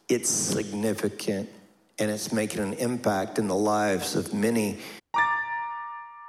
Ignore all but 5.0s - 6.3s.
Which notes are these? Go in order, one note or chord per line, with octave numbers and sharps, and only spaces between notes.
A#5 D6 A6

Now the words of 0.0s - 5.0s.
It's significant and it's making an impact in the lives of many,